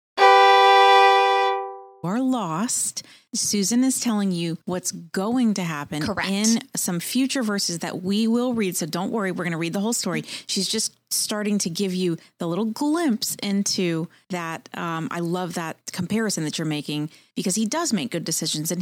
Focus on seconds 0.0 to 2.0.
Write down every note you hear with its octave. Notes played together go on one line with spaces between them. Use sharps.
G4 B4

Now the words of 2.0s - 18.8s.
are lost, Susan is telling you what's going to happen Correct. in some future verses that we will read. So don't worry, we're going to read the whole story. She's just starting to give you the little glimpse into that. Um, I love that comparison that you're making because he does make good decisions and